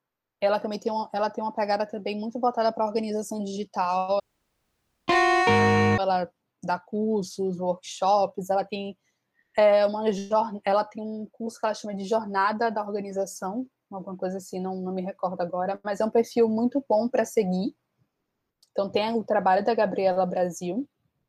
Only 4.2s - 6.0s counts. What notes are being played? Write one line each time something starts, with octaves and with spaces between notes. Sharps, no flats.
F4 F#4
G#2 A#4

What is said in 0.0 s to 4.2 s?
Ela também tem uma, ela tem uma pegada também muito voltada para organização digital.